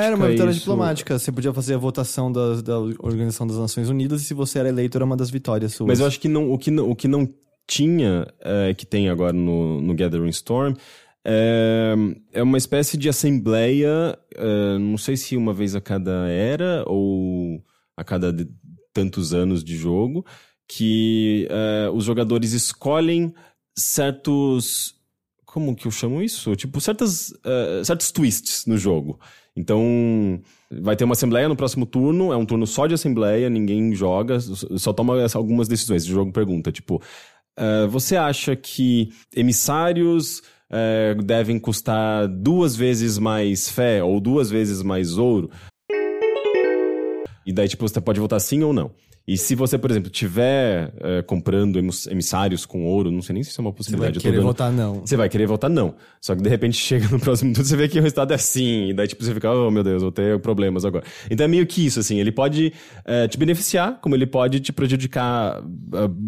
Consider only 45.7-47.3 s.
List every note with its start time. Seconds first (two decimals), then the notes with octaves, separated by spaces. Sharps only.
45.90 G#4
45.93 D#4 F#4
46.22 F#4 A4
46.35 A4 C#5
46.44 G#4 B4
46.54 F#4 A4
46.64 D#4